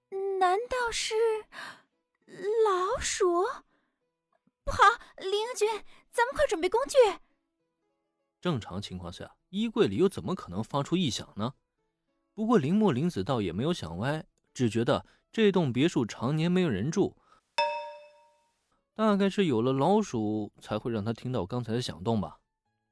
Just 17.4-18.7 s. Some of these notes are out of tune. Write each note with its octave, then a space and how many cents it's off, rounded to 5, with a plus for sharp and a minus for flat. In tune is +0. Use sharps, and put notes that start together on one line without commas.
D5 +10 A#5 +0